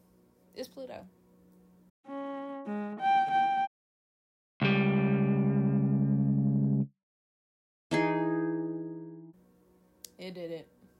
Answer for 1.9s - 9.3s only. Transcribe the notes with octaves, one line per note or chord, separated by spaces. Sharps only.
C#4
G#3
G5
G5
C#2 G3
E3 D#4 G#4